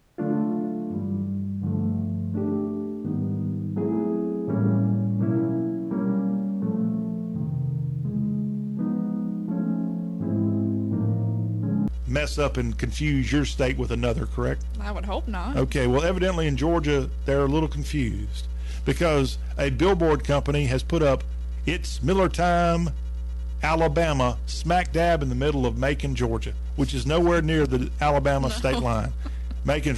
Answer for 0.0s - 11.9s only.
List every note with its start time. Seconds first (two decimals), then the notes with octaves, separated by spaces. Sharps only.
0.18 D3 F#3 A3 D4 F4
0.90 G2 E3 G3
1.62 G2 D3 F3 A3
2.34 A3 D4 G4
3.04 G#2 D#3 G3 B3 D#4
3.76 F#3 A3 C4 E4 G#4
4.48 A2 E3 G3 A#3 C#4
5.20 B2 F#3 A#3 C#4 E4
5.91 G3 A#3 C#4
6.62 A#2 F3 A3
7.34 F2 C3 D#3
8.05 C#3 E3 G#3
8.77 F3 G#3 B3 D#4
9.48 F3 A3 C#4
10.20 G#2 E3 G#3 C4 E4
10.91 A2 F3 A#3 D#4
11.63 D3 F3 G#3 C#4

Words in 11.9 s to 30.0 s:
mess up and confuse your state with another, correct? I would hope not. Okay, well, evidently in Georgia, they're a little confused because a billboard company has put up its Miller Time, Alabama, smack dab in the middle of Macon, Georgia, which is nowhere near the Alabama state line. Macon's